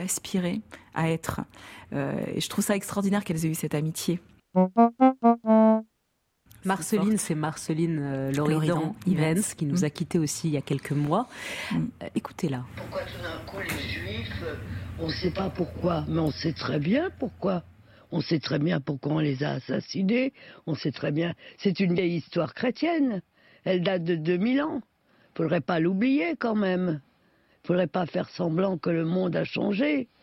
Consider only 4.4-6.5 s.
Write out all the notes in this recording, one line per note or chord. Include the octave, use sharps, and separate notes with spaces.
F#3
A#3
C4
A#3
A3